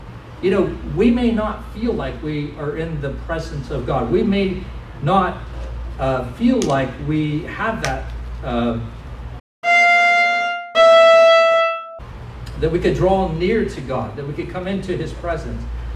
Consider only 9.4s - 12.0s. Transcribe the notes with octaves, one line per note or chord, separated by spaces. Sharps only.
F5
E5